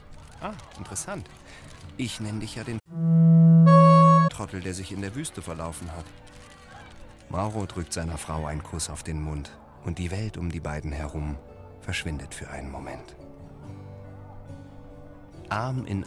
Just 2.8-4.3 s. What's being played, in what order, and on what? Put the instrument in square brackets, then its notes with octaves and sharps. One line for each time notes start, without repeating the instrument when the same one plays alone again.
[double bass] E3
[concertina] C#5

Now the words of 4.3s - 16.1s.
Trottel, der sich in der Wüste verlaufen hat. Mauro drückt seiner Frau einen Kuss auf den Mund und die Welt um die beiden herum verschwindet für einen Moment. Arm in